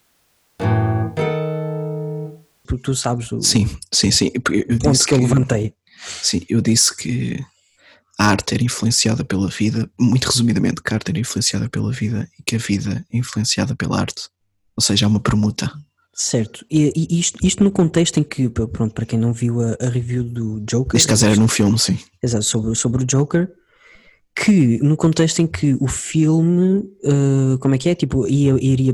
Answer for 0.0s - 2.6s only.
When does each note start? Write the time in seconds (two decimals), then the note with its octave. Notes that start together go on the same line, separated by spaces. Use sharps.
0.60 F#2 A2 E3
1.17 D#3 A4 F#5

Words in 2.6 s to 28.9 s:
Porque tu sabes o sim sim sim. Eu ponto que, eu levantei. Sim eu disse que a arte era influenciada pela vida muito resumidamente que a arte era influenciada pela vida e que a vida é influenciada pela arte. Ou seja é uma permuta. Certo, e, e isto, isto, no contexto em que, pronto, para quem não viu a, a review do Joker. Neste caso era num filme, sim. Exato, sobre, sobre o Joker, que no contexto em que o filme, uh, como é que é, tipo, ia, iria